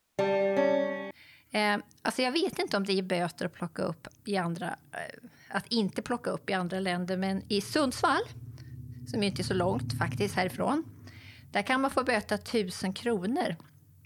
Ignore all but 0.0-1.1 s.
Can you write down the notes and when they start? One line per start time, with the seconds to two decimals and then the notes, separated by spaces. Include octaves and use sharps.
0.19 G3
0.56 C#4